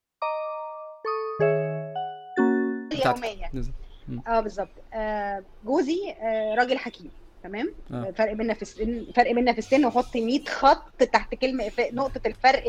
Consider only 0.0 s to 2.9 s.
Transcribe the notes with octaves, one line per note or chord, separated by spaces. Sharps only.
D#5 A#5 D6
A4 C#6 D#6
D#3 G#4 C#5 E5
F#5
A#3 C#4 F#4 A6